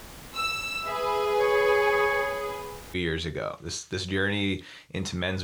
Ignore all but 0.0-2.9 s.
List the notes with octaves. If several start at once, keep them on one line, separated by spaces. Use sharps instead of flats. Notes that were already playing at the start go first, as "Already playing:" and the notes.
E6
G#4 B4 E5
C#5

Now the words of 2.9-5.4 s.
years ago. This this journey into men's